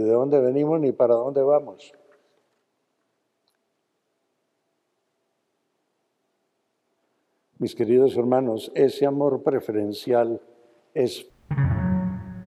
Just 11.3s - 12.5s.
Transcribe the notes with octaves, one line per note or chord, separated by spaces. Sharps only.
D#3
C#3
F2
A2
F#3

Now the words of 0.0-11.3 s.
de dónde venimos ni para dónde vamos. Mis queridos hermanos, ese amor preferencial es